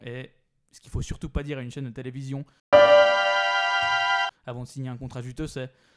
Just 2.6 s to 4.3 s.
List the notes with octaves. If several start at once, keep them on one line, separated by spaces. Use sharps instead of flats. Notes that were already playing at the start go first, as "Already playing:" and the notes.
D5 F5 G5 B5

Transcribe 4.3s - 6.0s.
avant de signer un contrat juteux, c'est